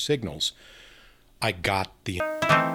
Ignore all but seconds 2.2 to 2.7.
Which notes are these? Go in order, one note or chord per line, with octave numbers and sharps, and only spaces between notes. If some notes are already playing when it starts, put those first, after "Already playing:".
Already playing: D#4
E4
E3 A3 C4 D#4